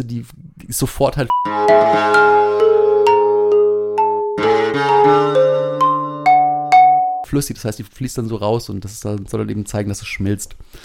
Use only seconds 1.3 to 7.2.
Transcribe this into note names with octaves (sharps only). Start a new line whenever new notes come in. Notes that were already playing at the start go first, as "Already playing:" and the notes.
Already playing: B5
G#2
G#2 E5
A2
G#2
F6
A4
A#5
G#4
A5
G#2
A2 A4
C#3
A#5
D3
C5
C6
F#5
F#5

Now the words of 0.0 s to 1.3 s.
die ist sofort halt